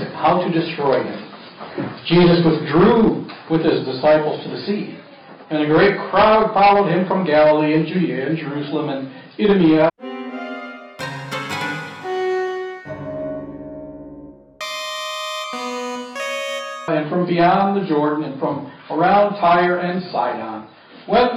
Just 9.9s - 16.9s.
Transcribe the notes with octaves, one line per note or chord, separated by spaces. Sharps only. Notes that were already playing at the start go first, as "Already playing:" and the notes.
B3 C4 G4
D5 D#5 F5
C#3 C5 G#5 A#5
C#4 G#4 A4 C5
D#3 B4 F#5 G#5
D4
F#4
G1 C#2 F#4 D#5
D#5 C6 D6
B3
C#5 D#5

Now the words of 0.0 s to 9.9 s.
him, how to destroy him. Jesus withdrew with his disciples to the sea, and a great crowd followed him from Galilee and Judea and Jerusalem and Idumea